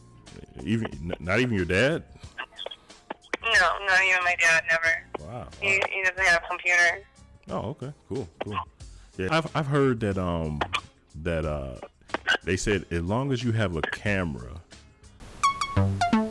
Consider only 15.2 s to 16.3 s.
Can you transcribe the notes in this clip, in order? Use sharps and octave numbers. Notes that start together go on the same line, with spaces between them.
C#6
C#6
G2
F5
A3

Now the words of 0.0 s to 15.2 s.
Even not even your dad. No, not even my dad, never. Wow. He, he doesn't have a computer. Oh, okay, cool, cool. Yeah, I've I've heard that um that uh they said as long as you have a camera,